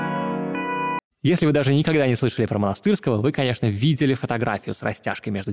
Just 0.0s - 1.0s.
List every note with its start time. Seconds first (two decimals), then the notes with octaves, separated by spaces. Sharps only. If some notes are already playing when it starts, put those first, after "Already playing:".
Already playing: D#3 F#3 A#3 C#4 B4
0.55 B4